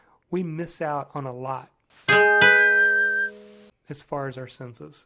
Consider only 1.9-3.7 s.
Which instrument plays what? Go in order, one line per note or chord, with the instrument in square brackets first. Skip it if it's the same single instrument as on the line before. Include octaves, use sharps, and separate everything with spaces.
[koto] G#3 G#4 [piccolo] G6
[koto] B4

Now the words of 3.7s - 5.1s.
as far as our senses.